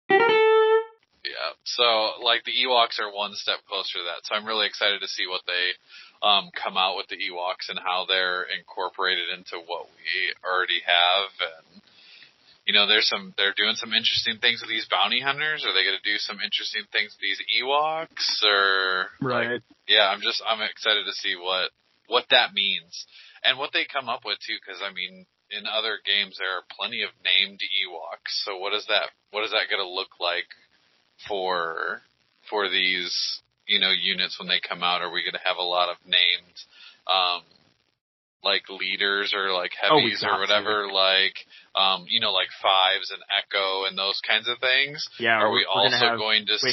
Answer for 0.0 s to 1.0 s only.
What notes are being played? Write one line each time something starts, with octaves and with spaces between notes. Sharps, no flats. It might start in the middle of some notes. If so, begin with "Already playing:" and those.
G4
A#4
A4